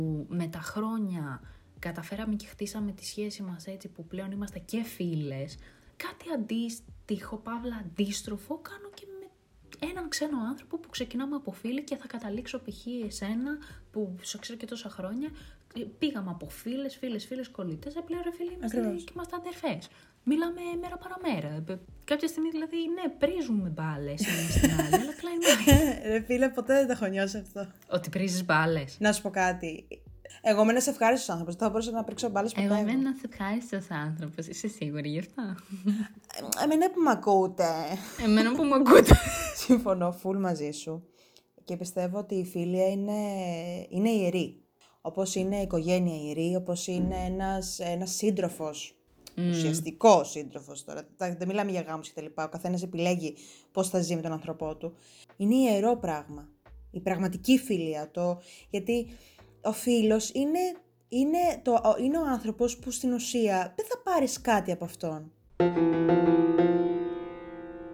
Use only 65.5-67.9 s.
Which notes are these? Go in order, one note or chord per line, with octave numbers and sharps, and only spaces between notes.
F3
E3
E3
F3
E3
F3